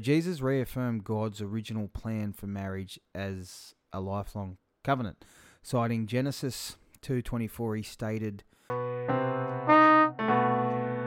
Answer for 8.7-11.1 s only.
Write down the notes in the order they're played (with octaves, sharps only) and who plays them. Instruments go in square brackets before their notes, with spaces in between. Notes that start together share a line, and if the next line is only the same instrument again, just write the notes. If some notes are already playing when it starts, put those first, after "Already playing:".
Already playing: [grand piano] B2 B3
C3 C4
[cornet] D#4
[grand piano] A3
B2 B3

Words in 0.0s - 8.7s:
Jesus reaffirmed God's original plan for marriage as a lifelong covenant. Citing Genesis 2:24, he stated